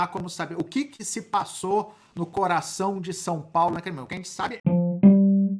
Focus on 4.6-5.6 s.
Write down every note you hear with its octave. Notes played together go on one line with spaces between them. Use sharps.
F3
G3